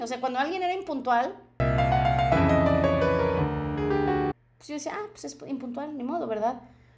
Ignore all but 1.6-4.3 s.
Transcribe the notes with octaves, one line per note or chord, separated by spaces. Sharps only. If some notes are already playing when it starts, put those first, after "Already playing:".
Already playing: C2 A#2 D#5 E5
F5
F#5
F5
F5
F2 C#3 E3 E5
D#5
D5
C#5
B4
A#4
D2 D3
G#4
G4
F#4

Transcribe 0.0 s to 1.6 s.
O sea, cuando alguien era impuntual,